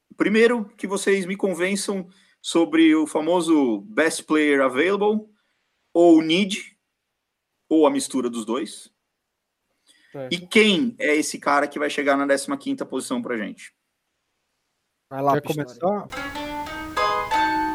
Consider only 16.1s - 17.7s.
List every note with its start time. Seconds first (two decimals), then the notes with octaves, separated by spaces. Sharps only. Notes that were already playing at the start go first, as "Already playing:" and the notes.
16.12 C4 C#4
16.35 D4
16.66 D#4
16.96 G#4 B4 D#5 C6
17.31 D#4 E4 F#4 A5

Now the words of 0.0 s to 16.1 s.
Primeiro, que vocês me convençam sobre o famoso best player available, ou need, ou a mistura dos dois. É. E quem é esse cara que vai chegar na 15ª posição pra gente? Vai lá, Quer começar?